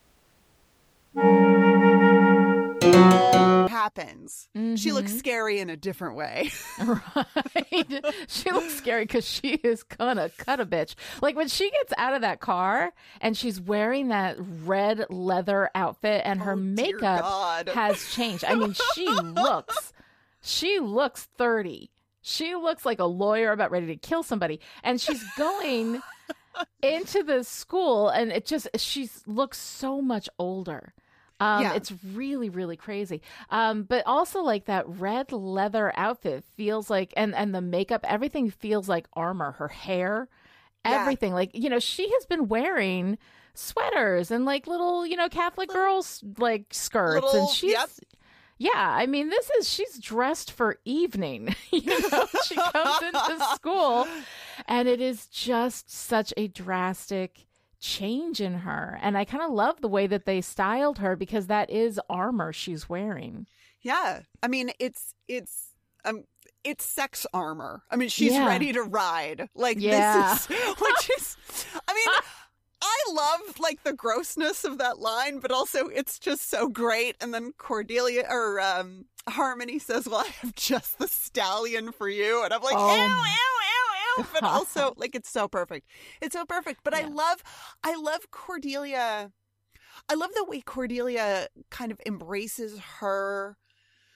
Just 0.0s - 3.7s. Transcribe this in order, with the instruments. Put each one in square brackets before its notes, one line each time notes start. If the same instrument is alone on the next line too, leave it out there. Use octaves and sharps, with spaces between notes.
[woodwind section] F#3 G3 C#4 A#4
[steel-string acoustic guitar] F3
F#3
B3
F#3